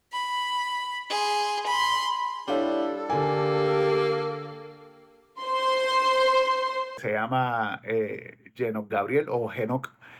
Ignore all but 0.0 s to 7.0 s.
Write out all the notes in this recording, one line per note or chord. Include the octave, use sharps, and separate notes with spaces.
B5
G#4 C6
B5 C6
G3 D4 E4 A4 C#5 F5
D3 A#3 G4 G#5
C5 C6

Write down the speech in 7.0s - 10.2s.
se llama eh, Gabriel o Genoc,